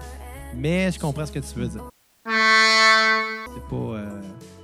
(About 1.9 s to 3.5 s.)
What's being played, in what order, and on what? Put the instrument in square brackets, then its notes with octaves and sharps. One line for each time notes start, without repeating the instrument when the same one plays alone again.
[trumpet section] A3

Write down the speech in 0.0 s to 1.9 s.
Mais je comprends ce que tu veux dire.